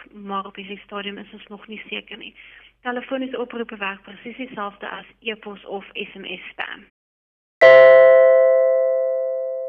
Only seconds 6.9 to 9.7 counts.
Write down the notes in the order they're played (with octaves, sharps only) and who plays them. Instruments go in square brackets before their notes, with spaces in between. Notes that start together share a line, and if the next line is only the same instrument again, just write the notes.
[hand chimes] C5 E5 B6